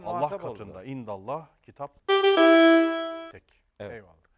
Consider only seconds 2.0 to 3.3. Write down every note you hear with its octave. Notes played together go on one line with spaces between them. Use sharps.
G4
G4
E4